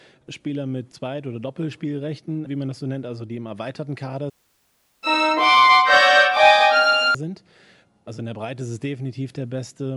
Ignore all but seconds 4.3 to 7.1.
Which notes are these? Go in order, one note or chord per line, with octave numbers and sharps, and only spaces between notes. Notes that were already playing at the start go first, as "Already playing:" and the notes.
D#4 E6
F#5 C6 D6
C#5 D5 F#5 E6 G6 A#6
D#5 G5 G#5 D6
F6